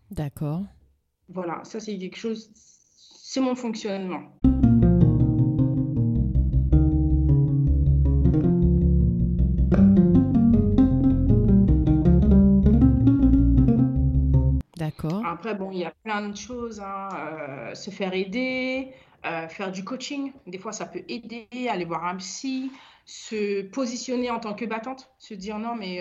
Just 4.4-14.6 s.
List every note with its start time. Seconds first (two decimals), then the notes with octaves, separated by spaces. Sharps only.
4.44 C2 C4
4.63 A#2 A#3
4.81 C2 F3
5.00 A#2 D#3
5.20 C3 D#3
5.38 C3
5.59 C3
5.77 C3
5.96 A#2
6.15 C2
6.35 C2
6.53 C2
6.72 C#2 D#3
6.92 C#2
7.10 C#2
7.29 C#3
7.48 C#3
7.67 C#2
7.86 C#2
8.05 C#3
8.24 C3 F3
8.34 D#3
8.44 C3 F3
8.62 C#2
8.81 C#2
9.00 A#2
9.19 C2
9.39 C2
9.58 C2
9.72 F3
9.77 G2 G3
9.95 G1 F3
10.14 G1 C4
10.34 G2 A#3
10.53 F1 G#3
10.72 F1
10.78 C4
10.91 C3
11.04 C4
11.10 F1
11.29 A#2 G#3
11.48 C2 G3
11.68 C2 D#3
11.86 C2 D#3
12.05 C#2 F3
12.22 C#2 G#3
12.31 G3
12.43 C#2
12.63 C#2 G#3
12.73 A#3
12.81 A#2 C4
13.00 A#2
13.07 C#4
13.19 A#1 C4
13.33 C#4
13.38 A#1
13.57 C3 C4
13.68 A#3
13.77 C3 C4
13.96 C#2
14.14 C#2
14.34 C3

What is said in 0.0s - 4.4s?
D'accord, Voilà, ça, c'est quelque chose. C'est mon fonctionnement.